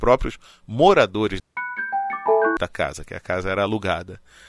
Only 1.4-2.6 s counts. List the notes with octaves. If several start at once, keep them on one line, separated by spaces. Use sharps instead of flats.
B5 F#6 C#7
G6 G#6 C#7
G5
D6 A6 C#7
A4 E5 G#5 A5 B5
E4 C#6 F#6 G6